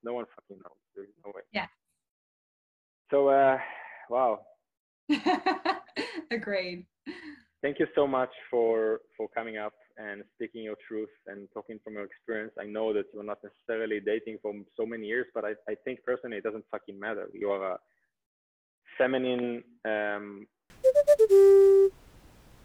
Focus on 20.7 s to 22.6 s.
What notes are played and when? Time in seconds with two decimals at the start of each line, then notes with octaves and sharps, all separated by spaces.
20.84 C5
20.95 D5
21.07 D5
21.19 A4
21.30 G4